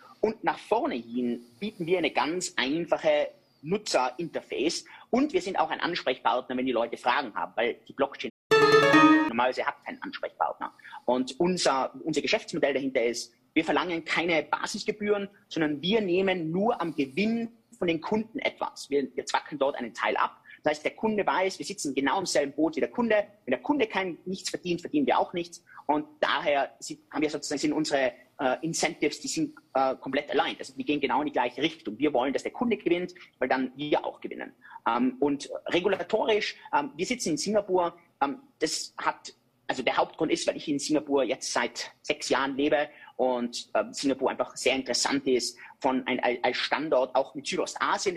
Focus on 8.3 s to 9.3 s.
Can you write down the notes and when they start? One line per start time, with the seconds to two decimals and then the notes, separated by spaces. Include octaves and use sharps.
8.51 A4
8.62 G#4
8.72 A4
8.82 C#5
8.93 D#4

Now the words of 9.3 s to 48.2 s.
normalerweise hat keinen Ansprechpartner. Und unser, unser Geschäftsmodell dahinter ist, wir verlangen keine Basisgebühren, sondern wir nehmen nur am Gewinn von den Kunden etwas. Wir, wir zwackeln dort einen Teil ab. Das heißt, der Kunde weiß, wir sitzen genau im selben Boot wie der Kunde. Wenn der Kunde kein nichts verdient, verdienen wir auch nichts. Und daher haben wir sozusagen sind unsere äh, Incentives, die sind äh, komplett allein. Also wir gehen genau in die gleiche Richtung. Wir wollen, dass der Kunde gewinnt, weil dann wir auch gewinnen. Ähm, und regulatorisch, ähm, wir sitzen in Singapur, ähm, das hat, also der Hauptgrund ist, weil ich in Singapur jetzt seit sechs Jahren lebe und äh, Singapur einfach sehr interessant ist von ein, als Standort auch mit Südostasien.